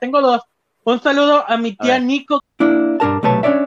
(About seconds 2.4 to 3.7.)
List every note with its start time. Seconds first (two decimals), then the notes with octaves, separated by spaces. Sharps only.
2.60 A#3 D4 E4
3.00 G2 D4 A#4 A5
3.23 B1 C3 A3 B4 C#5 A5
3.43 C#4 D4 C#5 D5 E5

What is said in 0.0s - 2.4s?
Tengo dos. Un saludo a mi tía Nico